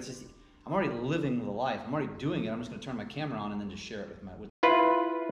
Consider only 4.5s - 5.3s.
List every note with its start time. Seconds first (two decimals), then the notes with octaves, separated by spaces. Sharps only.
4.63 E4 F4 B4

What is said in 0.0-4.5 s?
It's just I'm already living the life. I'm already doing it. I'm just gonna turn my camera on and then just share it with my with